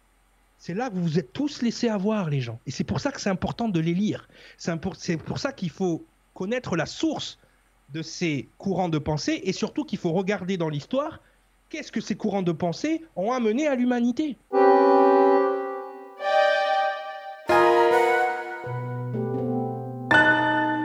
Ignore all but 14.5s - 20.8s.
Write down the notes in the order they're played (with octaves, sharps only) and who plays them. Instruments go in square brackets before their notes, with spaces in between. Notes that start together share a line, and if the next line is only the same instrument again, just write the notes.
[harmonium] C4 C#4 B4 [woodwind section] G4
[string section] D5 D#5 G5
[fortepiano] F4 G#5 [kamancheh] A#4 B5 [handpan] D#5 [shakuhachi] A#5
[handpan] B4 [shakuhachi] F#5
[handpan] B2 B4
A3 G4
B3 C4
[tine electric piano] D#4 A5 [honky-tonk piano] F#6 A6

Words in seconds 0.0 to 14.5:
C'est là que vous vous êtes tous laissés avoir, les gens. Et c'est pour ça que c'est important de les lire. C'est pour ça qu'il faut connaître la source de ces courants de pensée et surtout qu'il faut regarder dans l'histoire qu'est-ce que ces courants de pensée ont amené à l'humanité